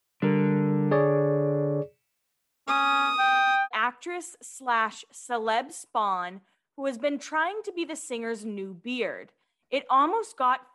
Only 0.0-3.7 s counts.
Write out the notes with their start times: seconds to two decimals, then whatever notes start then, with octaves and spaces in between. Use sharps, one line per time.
0.22 D3 G3 A#4
0.91 G#4 C#5 D5
2.68 C#4 D#6
3.19 G5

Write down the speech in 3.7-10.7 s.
actress slash celeb spawn who has been trying to be the singer's new beard? It almost got